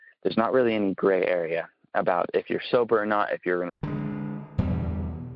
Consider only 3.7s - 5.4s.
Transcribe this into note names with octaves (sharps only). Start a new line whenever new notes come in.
D3 G#3
E2 B2 D3 G3